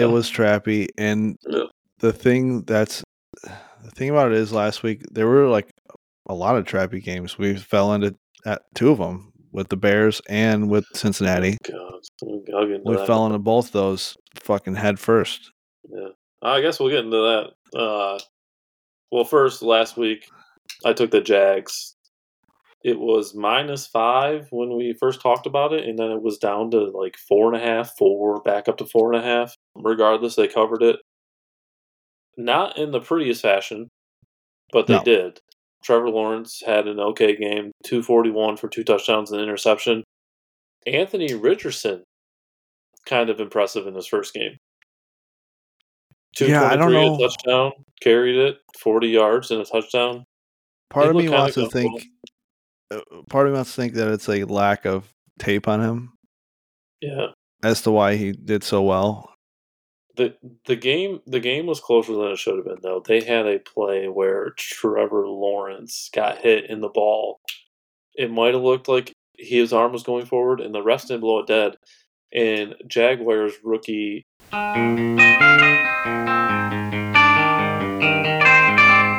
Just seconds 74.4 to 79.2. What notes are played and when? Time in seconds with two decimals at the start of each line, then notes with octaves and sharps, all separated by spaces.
74.53 G#3
74.75 A#2
74.97 A#2
75.18 C4 D#5
75.40 D3 F5
75.58 F5
75.62 C4 D#5
75.85 C4
76.05 A#2
76.27 C4
76.49 G#2
76.71 G#2
76.93 G#2
77.15 D4 D5
77.36 D#3
77.59 G#2
77.81 G2
78.02 D#3
78.25 D#3
78.41 D5
78.45 C4 C5
78.68 G#2
78.78 D5
78.89 C4